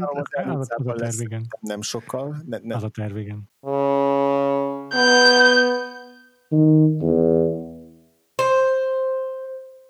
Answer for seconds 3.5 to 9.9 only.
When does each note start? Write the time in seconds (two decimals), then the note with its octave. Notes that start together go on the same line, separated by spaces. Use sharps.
3.66 C#3
4.95 B3 G6
6.52 D#3
7.02 E2
8.39 C5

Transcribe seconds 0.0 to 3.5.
Az, az a terv, igen. Nem sokkal. Ne, ne, az a terv, igen.